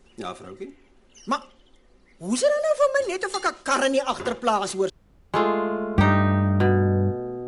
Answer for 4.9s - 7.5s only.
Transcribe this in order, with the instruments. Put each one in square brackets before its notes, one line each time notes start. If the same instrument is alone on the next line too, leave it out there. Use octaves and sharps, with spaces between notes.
[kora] G#3 A3 F4
[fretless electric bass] G2 [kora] D#4 G4
[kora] B2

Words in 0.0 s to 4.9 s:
Ja, vroutjie. Maar hoe is dit nou van my net of ek 'n kar in die agterplaas hoor